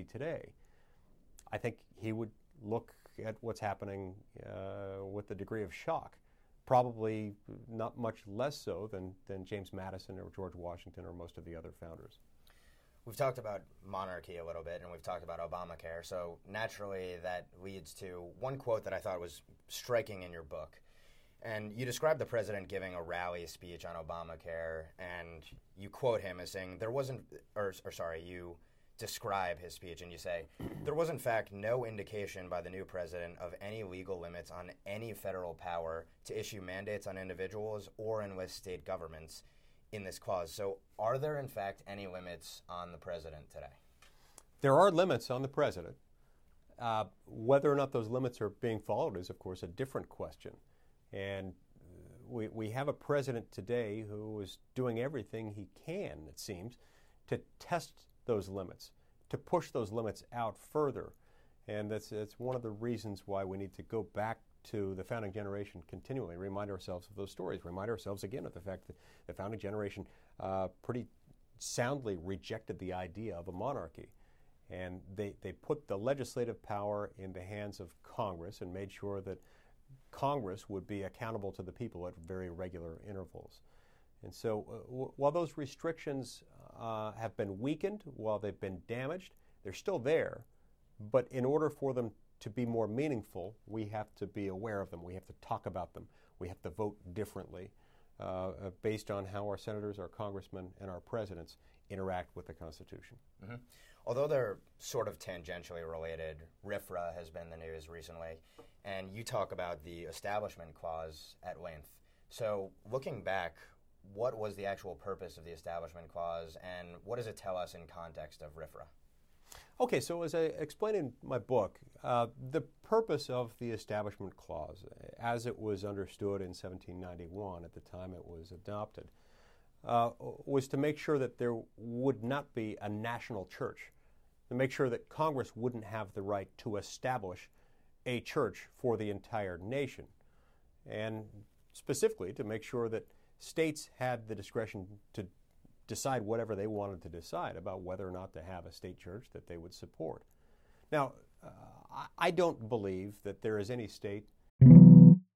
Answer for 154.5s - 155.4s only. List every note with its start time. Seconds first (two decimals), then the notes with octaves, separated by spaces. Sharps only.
154.61 C3
154.66 B3
154.70 E3
154.75 F#3